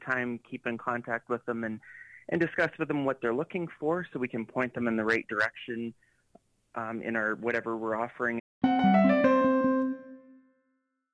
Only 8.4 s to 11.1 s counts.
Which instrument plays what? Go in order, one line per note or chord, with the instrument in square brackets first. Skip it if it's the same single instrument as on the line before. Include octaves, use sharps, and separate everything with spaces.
[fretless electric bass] C4 [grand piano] F#5
[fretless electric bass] G3 [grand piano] F#5
[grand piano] E5
[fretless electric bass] C4 [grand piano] D5
[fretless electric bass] C4 [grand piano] C5
[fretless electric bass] C4
C4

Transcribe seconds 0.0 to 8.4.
time, keep in contact with them and, and discuss with them what they're looking for so we can point them in the right direction um, in our whatever we're offering